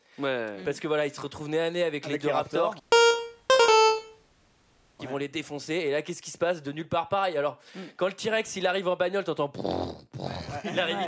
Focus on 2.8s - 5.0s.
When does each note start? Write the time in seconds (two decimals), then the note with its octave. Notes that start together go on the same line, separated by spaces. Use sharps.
2.92 A#4
3.50 C5
3.59 A#4
3.68 A4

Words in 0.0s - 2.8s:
Ouais. Parce que voilà, ils se retrouvent nez à nez avec, les deux les raptors, raptors,